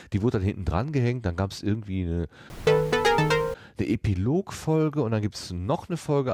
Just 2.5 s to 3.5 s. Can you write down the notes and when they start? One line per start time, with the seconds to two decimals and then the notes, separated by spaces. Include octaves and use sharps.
2.67 D#3 A4 B4
2.92 B3 A4 B4
3.05 G#4 A#4
3.18 D#3 A4
3.30 A#4 C5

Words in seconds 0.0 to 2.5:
Die wurde dann hinten dran gehängt. Dann gab es irgendwie eine,